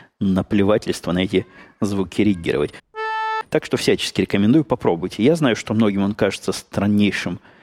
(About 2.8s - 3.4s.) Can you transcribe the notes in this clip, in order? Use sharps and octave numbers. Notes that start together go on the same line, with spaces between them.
A4